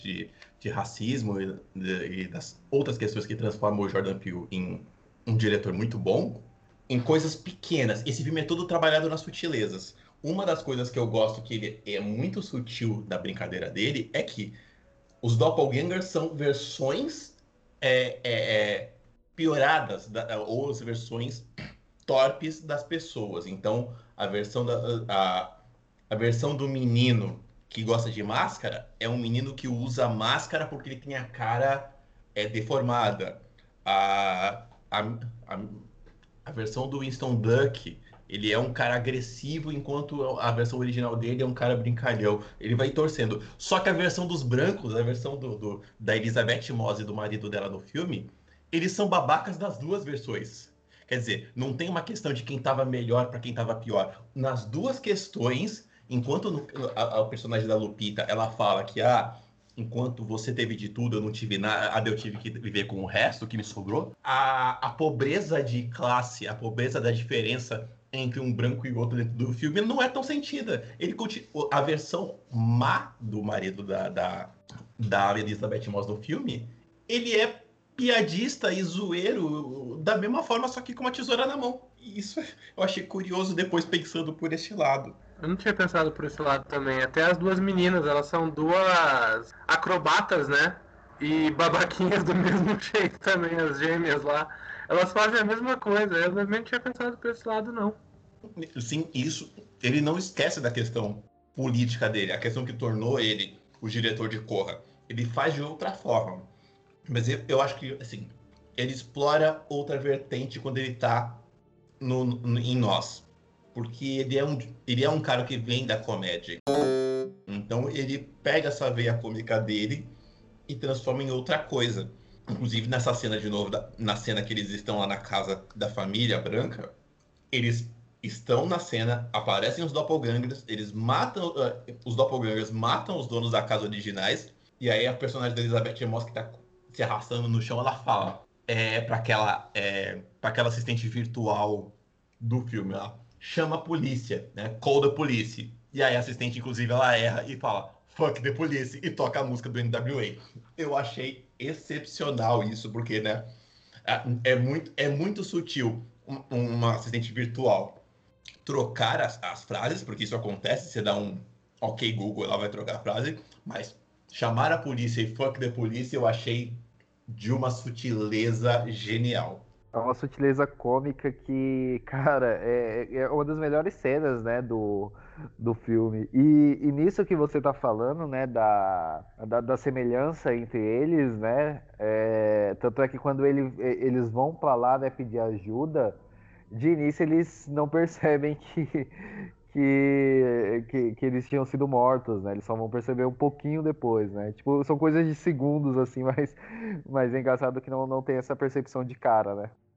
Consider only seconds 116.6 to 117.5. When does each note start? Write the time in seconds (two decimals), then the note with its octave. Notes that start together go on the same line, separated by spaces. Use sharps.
116.67 C#3
116.74 D3
116.81 C3